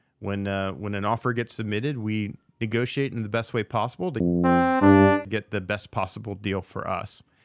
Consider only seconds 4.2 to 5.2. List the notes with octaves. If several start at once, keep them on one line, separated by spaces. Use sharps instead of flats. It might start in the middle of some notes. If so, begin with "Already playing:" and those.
Already playing: F2
C4
G2 D4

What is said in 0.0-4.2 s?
When uh, when an offer gets submitted, we negotiate in the best way possible to